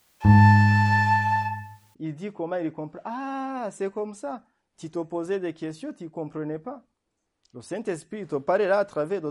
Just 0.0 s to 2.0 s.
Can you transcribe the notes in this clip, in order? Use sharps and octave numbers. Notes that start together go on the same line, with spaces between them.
G#2 A5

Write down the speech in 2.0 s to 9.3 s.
il dit comment il comprend. Ah, c'est comme ça. Tu te posais des questions, tu ne comprenais pas. Le Saint-Esprit te parlera à travers de